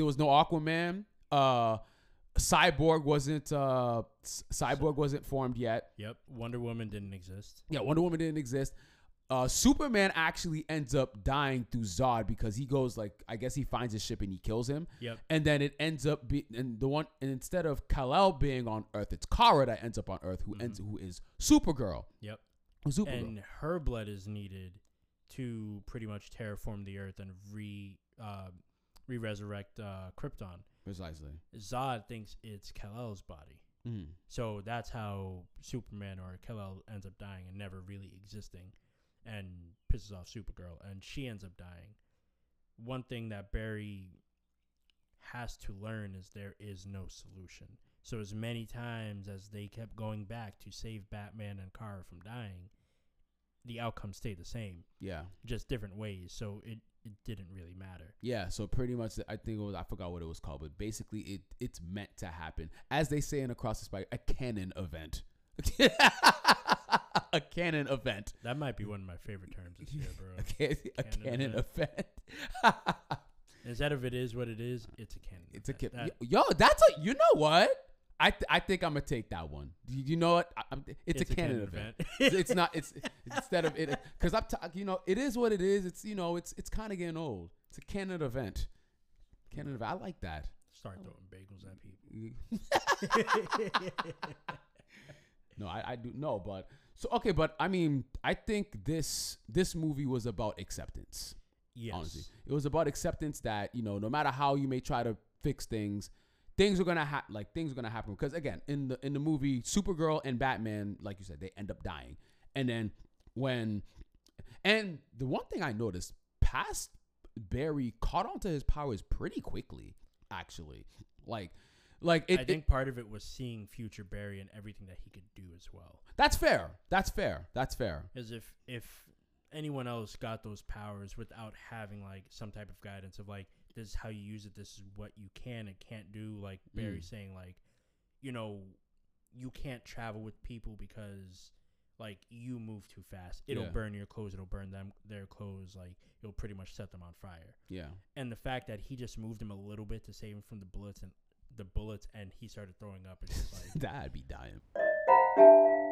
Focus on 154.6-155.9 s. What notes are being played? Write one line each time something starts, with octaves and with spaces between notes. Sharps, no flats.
D5 D#5
C5 F5 F#5 G#5 A#5 B5
D4 G4 E5 G#5 A5
F5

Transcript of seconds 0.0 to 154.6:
was no Aquaman. Uh, Cyborg wasn't uh Cyborg wasn't formed yet. Yep. Wonder Woman didn't exist. Yeah, Wonder Woman didn't exist. Uh, Superman actually ends up dying through Zod because he goes like I guess he finds his ship and he kills him. Yep. And then it ends up being and the one and instead of Kal-El being on Earth, it's Kara that ends up on Earth who ends who is Supergirl. Yep. Supergirl. And her blood is needed to pretty much terraform the Earth and re uh, re resurrect uh, Krypton. Precisely. Zod thinks it's Kal-El's body. Mm. So that's how Superman or Kal-El ends up dying and never really existing and pisses off Supergirl and she ends up dying. One thing that Barry has to learn is there is no solution. So as many times as they kept going back to save Batman and Kara from dying, the outcome stayed the same, Yeah. just different ways. So it, it didn't really matter. Yeah, so pretty much, I think it was I forgot what it was called, but basically, it it's meant to happen, as they say in Across the Spike, a canon event, a canon event, That might be one of my favorite terms this year, bro. a, can, a Canon canon event. Instead of it is what it is, it's a canon. it's a event. kid. That- Yo, that's a. You know what? I th- I think I'm gonna take that one. You, you know what? I, I'm, it's, a canon, event. it's, it's not. It's instead of it because I'm. T- you know, it is what it is. It's you know, it's it's kind of getting old. It's a canon event. Canon event. I like that. Start throwing bagels at people. No, I, I do no, but so okay, but I mean, I think this this movie was about acceptance. Yes. Honestly, it was about acceptance that you know, no matter how you may try to fix things, things are gonna happen. Like things are gonna happen because again, in the in the movie, Supergirl and Batman, like you said, they end up dying, and then when, and the one thing I noticed, past Barry caught on to his powers pretty quickly, actually. Like, like it, I it- think part of it was seeing future Barry and everything that he could do as well. that's fair. That's fair. That's fair. As if if anyone else got those powers without having like some type of guidance of like this is how you use it, this is what you can and can't do. Like Barry Mm. saying like, you know, you can't travel with people because like you move too fast. It'll Yeah. burn your clothes. It'll burn them their clothes. Like it'll pretty much set them on fire. Yeah. And the fact that he just moved him a little bit to save him from the bullets and the bullets, and he started throwing up. It's just like That'd be dying,